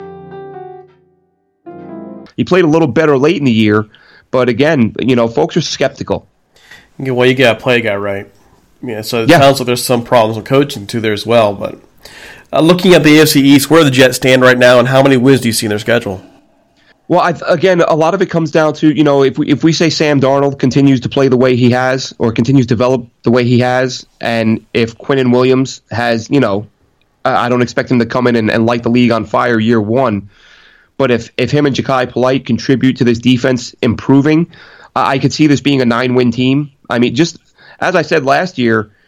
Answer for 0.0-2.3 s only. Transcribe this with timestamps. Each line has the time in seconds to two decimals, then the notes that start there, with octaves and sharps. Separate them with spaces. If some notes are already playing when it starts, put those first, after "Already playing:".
Already playing: F2 D3 F3 G4
0.31 G4
0.53 F#4
1.66 F#2 D#3 G#3 C4 F4
1.89 E4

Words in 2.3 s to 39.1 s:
He played a little better late in the year, but again, you know, folks are skeptical. Well, you got to play a guy right. Yeah, so it Yeah. sounds like there's some problems with coaching too there as well. But uh, looking at the AFC East, where do the Jets stand right now, and how many wins do you see in their schedule? Well, I, again, a lot of it comes down to you know if we, if we say Sam Darnold continues to play the way he has or continues to develop the way he has, and if Quinnen Williams has you know, I I don't expect him to come in and, and light the league on fire year one, but if if him and Jachai Polite contribute to this defense improving, I could see this being a nine win team. I mean, just as I said last year,